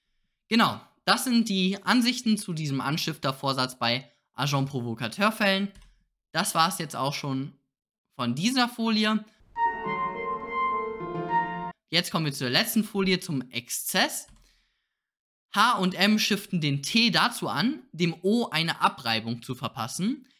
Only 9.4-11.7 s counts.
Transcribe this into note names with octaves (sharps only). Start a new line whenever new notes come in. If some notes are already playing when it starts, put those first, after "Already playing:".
A4 A#5
F#4
A3 A4
F#3 F#4 C6
A#3 A#4 C6
A4
A#3 A#4 C6
A3 A4
F3 F4
F3 F4
A#5